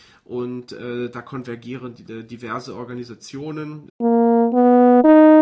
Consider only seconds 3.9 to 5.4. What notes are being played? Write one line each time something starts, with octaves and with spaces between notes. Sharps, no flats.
A#3
B3
D#4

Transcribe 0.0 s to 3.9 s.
Und äh, da konvergieren die, äh, diverse Organisationen.